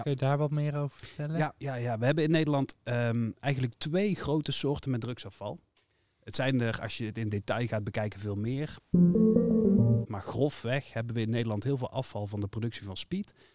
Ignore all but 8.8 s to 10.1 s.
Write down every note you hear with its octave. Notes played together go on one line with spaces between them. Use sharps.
F3
A3
A#3
A3
G3
A#2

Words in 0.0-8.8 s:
Kun je daar wat meer over vertellen? Ja, ja, ja. we hebben in Nederland eigenlijk twee grote soorten met drugsafval. Het zijn er, als je het in detail gaat bekijken, veel meer.